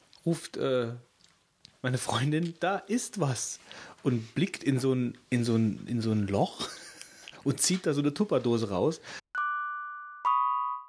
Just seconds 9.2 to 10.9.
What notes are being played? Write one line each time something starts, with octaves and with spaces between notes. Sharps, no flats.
D6 F#6
B5 C#6 D#6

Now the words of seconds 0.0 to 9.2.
ruft äh, meine Freundin, da ist was und blickt in so ein, in so ein, in so ein Loch und zieht da so eine Tupperdose raus